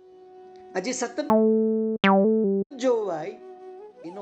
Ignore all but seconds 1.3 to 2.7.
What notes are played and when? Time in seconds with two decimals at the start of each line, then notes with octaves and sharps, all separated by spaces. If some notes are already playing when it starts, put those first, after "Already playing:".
Already playing: A3
2.04 G3
2.24 A3
2.44 G3